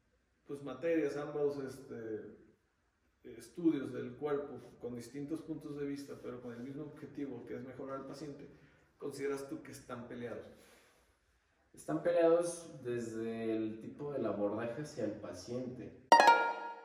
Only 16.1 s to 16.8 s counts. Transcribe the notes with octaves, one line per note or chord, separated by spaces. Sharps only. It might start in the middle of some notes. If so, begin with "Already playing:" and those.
A#5
G#5
A#4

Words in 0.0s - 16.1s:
pues materias, ambos este, estudios del cuerpo con distintos puntos de vista, pero con el mismo objetivo que es mejorar al paciente, consideras tú que están peleados. Están peleados desde el tipo del abordaje hacia el paciente.